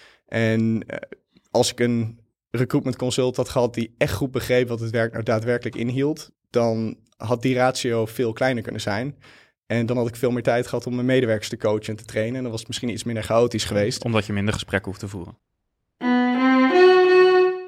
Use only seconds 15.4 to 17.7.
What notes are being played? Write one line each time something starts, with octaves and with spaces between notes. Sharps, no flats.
B3
C4
F#4
F#4